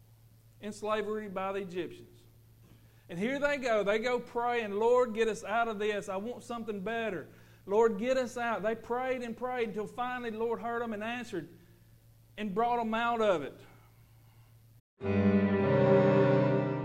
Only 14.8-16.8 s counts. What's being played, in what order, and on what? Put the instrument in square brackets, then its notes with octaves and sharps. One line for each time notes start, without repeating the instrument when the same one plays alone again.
[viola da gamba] G2 G#3 [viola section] G3
[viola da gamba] C3 D#3 D4 [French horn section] C#5